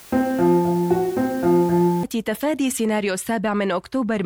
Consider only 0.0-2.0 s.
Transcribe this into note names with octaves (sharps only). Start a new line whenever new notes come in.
C4
F3
F3
F#4
C4
F3
F3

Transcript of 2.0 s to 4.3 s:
تفادي سيناريو السابع من أكتوبر